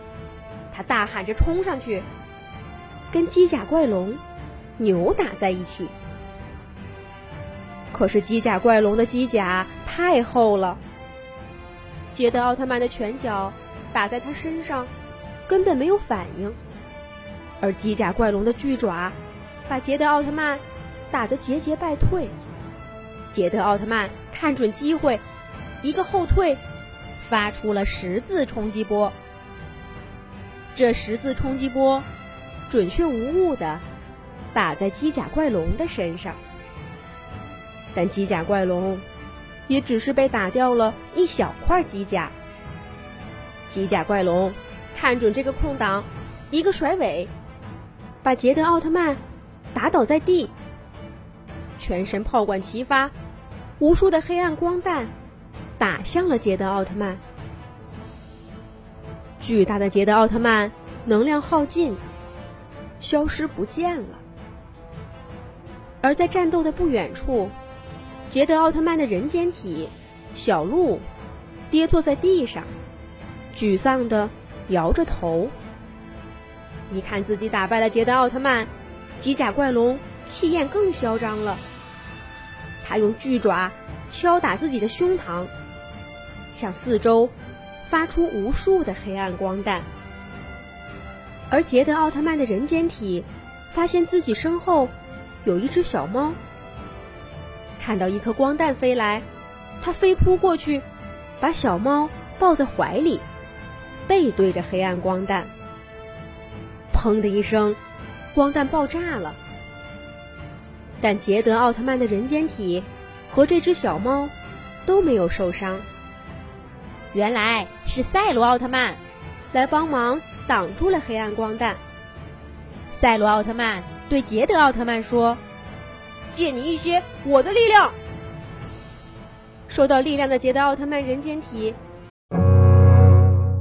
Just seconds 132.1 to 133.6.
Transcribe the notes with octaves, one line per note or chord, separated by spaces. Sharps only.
F#2 B2